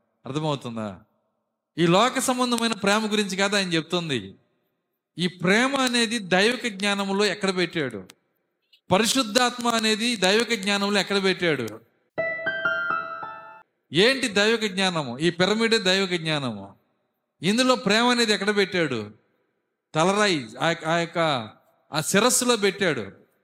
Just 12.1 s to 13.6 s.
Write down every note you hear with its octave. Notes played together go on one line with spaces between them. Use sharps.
E5
G6
F6
E6
A5